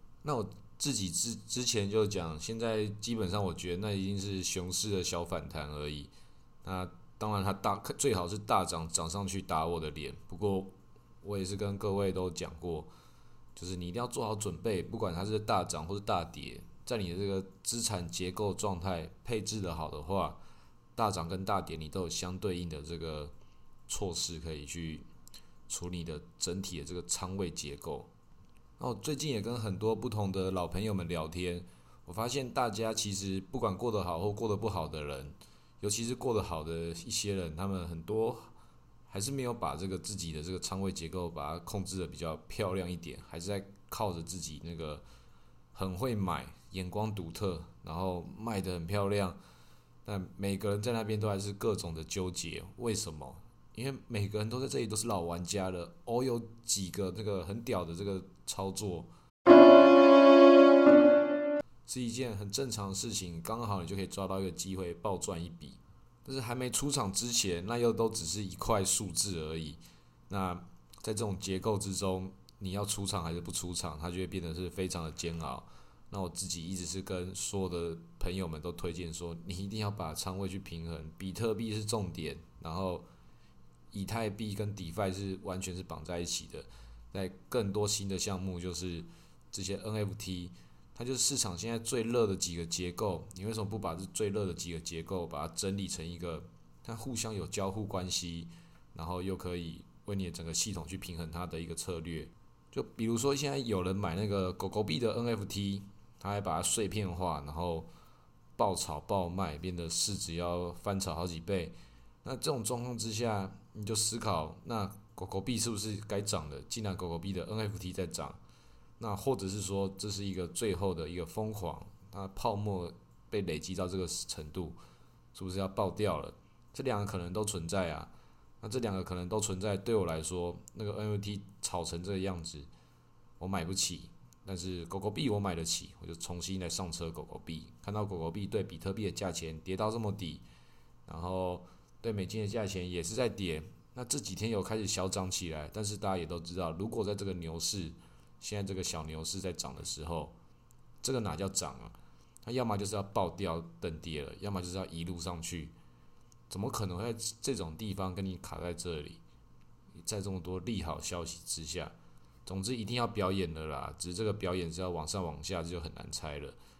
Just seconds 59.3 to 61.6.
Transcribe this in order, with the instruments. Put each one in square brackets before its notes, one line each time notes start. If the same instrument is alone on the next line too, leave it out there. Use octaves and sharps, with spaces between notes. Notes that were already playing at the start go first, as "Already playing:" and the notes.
[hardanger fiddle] C#4 [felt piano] D4 E4 F4
[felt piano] D4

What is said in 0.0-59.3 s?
那我自己之之前就讲，现在基本上我觉得那已经是熊市的小反弹而已。那当然它大最好是大涨涨上去打我的脸。不过我也是跟各位都讲过，就是你一定要做好准备，不管它是大涨或是大跌，在你的这个资产结构状态配置的好的话，大涨跟大跌你都有相对应的这个措施可以去处理的整体的这个仓位结构。然后，最近也跟很多不同的老朋友们聊天，我发现大家其实不管过得好或过得不好的人，尤其是过得好的一些人，他们很多还是没有把这个自己的这个仓位结构把它控制的比较漂亮一点，还是在靠着自己那个很会买、眼光独特，然后卖的很漂亮。但每个人在那边都还是各种的纠结，为什么？因为每个人都在这里都是老玩家了，偶有几个这个很屌的这个操作，